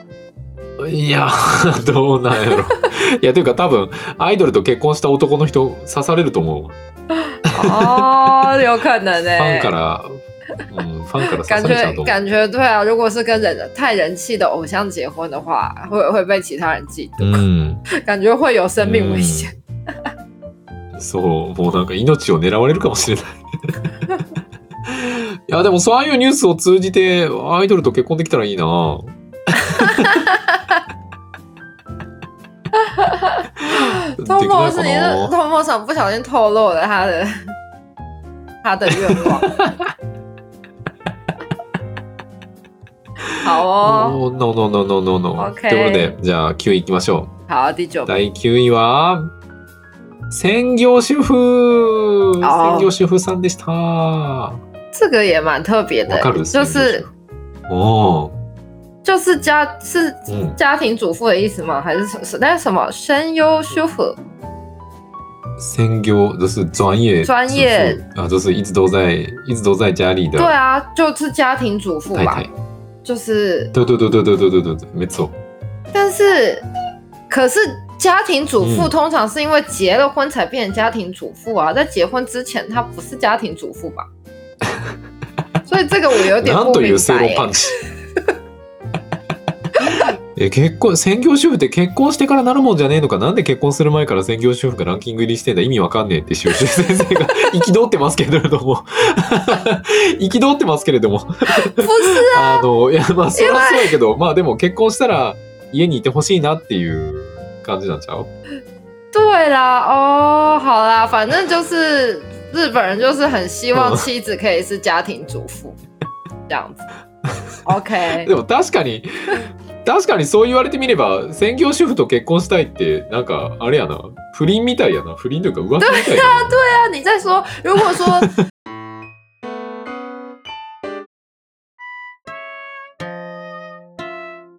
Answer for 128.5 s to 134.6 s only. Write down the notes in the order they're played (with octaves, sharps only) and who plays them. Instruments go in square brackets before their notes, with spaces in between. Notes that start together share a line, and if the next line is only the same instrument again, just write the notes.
[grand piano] A2
D#7
A3 B3
B3 C#4 D#6 F#6 C7
A5 D7 F#7
G#3 D4 G4 D5
[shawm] B5
[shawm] C#5 [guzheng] E5
[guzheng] F3 [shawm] D#5
[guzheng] F4 [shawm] E5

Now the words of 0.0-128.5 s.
いや、どうなんやろ。いや、というか多分、アイドルと結婚した男の人刺されると思うわ。哦，有可能フ哎、ァンから、うん、ファンから刺感されちゃうと思う。觉感觉对啊，如果是跟人太人气的偶像结婚的话，会会被其他人嫉う妒，ん。感觉会有生命危险。そう、もうなんか命を狙われるかもしれない。いや、でもそういうニュースを通じてアイドルと結婚できたらいいな。でき托莫ないか是你是な。托莫想不小心透露了他的他的愿望。好哦， No, no, no, no, no, no. OK ということで、じゃあ9位いきましょ好，第九う。第9位は、専業主婦あー専業主婦さんでした。这个也蛮特别的わかる，就是おー就是家是嗯家庭主妇的意思吗？还是什是那是什么声优修复？専業，这是专业专业主妇啊，这是一直都在一直都在家里的对啊，就是家庭主妇吧太太。。就是，对对对对对对对对对，没错。但是可是家庭主妇嗯通常是因为结了婚才变成家庭主妇啊，在结婚之前她不是家庭主妇吧？所以这个我有点なん不明という正白耶、論パンチ。え結婚専業主婦って結婚してからなるもんじゃねえのか？なんで結婚する前から専業主婦がランキング入りしてんだ？意味わかんねえって修習先生が 憤ってますけれども。憤ってますけれども。あのいやまあそれはそうやけどまあでも結婚したら家にいてほしいなっていう感じなんちゃう？对啦，哦，好啦，反正就是日本人就是很希望嗯。妻子可以是家庭主妇这样子。OK，でも確かに 確かにそう言われてみれば専業主婦と結婚したいってなんかあれやな不倫みたいやな不倫というか浮気みたいやな那你在说，如果说